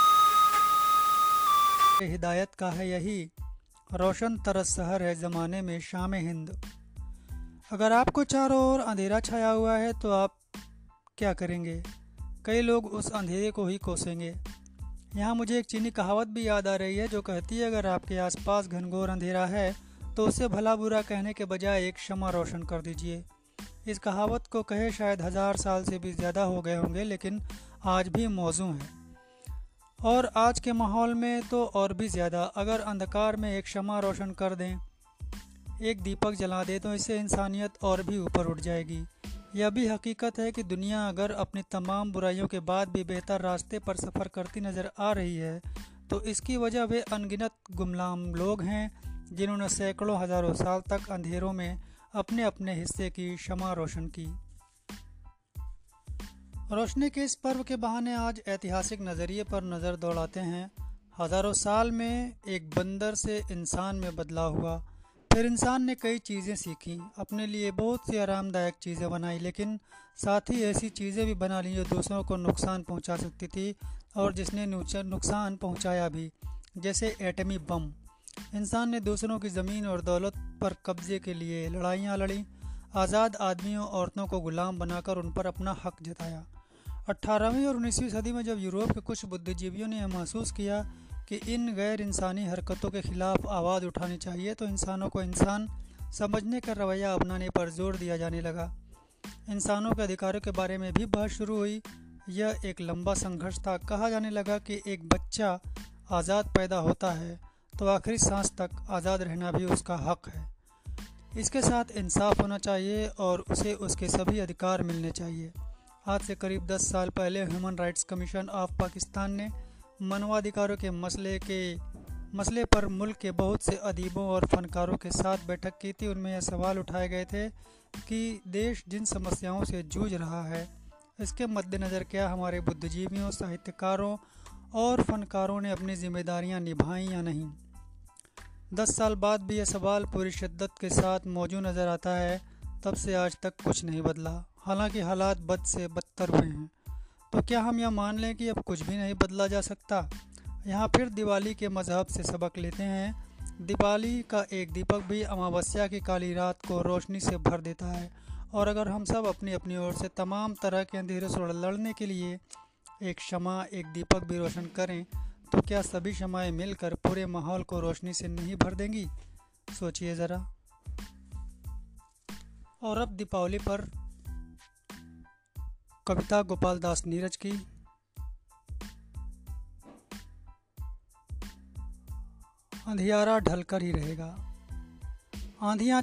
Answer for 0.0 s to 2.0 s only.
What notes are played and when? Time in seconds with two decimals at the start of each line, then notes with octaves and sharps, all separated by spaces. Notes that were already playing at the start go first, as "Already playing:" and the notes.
Already playing: D#6
0.53 D#6
1.47 D6
1.79 D6